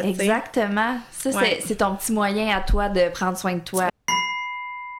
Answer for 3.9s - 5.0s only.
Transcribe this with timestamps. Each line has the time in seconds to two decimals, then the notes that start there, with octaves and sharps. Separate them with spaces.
4.08 B5 C7